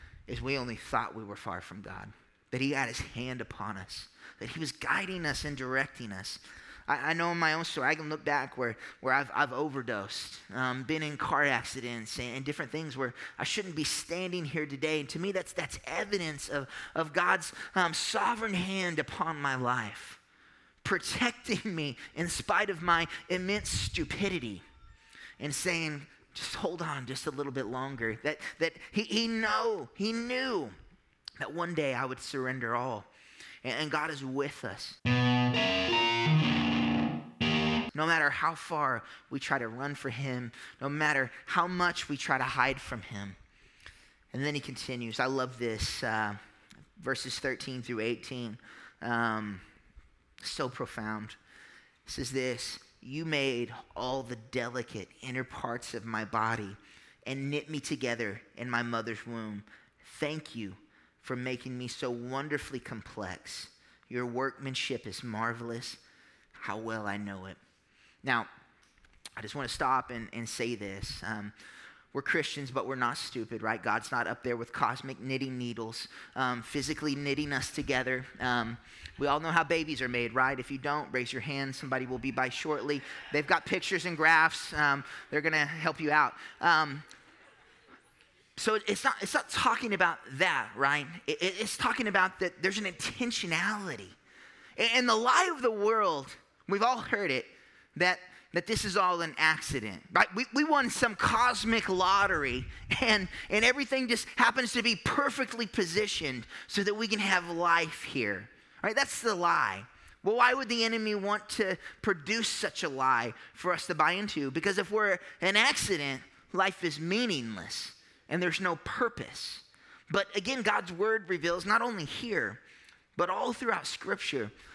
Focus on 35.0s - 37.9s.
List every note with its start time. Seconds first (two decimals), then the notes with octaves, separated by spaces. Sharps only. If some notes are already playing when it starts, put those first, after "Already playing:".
35.06 B2
35.54 A#4 E5
35.88 F4 A#5
36.26 D#3
36.42 D3 A#3
37.41 A#3 G4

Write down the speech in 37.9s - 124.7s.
No matter how far we try to run for Him, no matter how much we try to hide from Him. And then He continues. I love this, uh, verses 13 through 18. Um, so profound. It says this You made all the delicate inner parts of my body and knit me together in my mother's womb. Thank you for making me so wonderfully complex. Your workmanship is marvelous how well I know it. Now, I just want to stop and, and say this. Um, we're Christians, but we're not stupid, right? God's not up there with cosmic knitting needles, um, physically knitting us together. Um, we all know how babies are made, right? If you don't, raise your hand. Somebody will be by shortly. They've got pictures and graphs. Um, they're going to help you out. Um, so it's not, it's not talking about that, right? It, it's talking about that there's an intentionality. And the lie of the world, we've all heard it, that that this is all an accident, right? We, we won some cosmic lottery and, and everything just happens to be perfectly positioned so that we can have life here, right? That's the lie. Well, why would the enemy want to produce such a lie for us to buy into? Because if we're an accident, life is meaningless and there's no purpose. But again, God's word reveals not only here, but all throughout Scripture